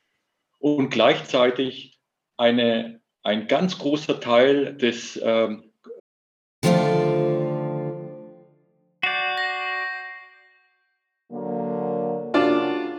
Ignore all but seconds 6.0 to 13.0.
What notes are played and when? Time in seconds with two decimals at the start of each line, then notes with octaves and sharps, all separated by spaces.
6.63 D3 D#3 F3 A3 F4 D5
9.03 F#4 D5 G6 C7
9.37 A#6
11.32 D3 F#3 A#3
12.34 C#3 A#3 D4 F4 F#4 D5